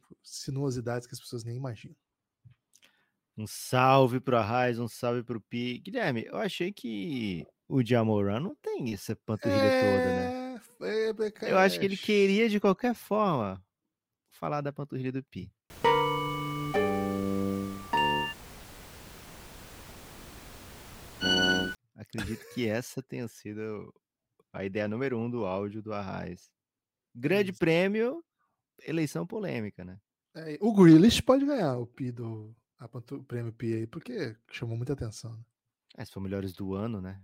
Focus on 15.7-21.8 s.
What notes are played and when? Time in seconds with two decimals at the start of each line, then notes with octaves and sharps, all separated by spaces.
15.84 D3 A#4 B4 A#5 D6 C#7 F#7
16.74 G2 G#4 D5 G5
17.93 D2 A#5 A6 F7
21.23 G#1 F#2 F#6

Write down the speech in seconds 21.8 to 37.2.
Acredito que essa tenha sido a ideia número um do áudio do Arraiz. Grande Isso. prêmio, eleição polêmica, né? É, o Grealish pode ganhar o Pi do a pantu, o prêmio Pi aí, porque chamou muita atenção. Né? É, se for melhores do ano, né?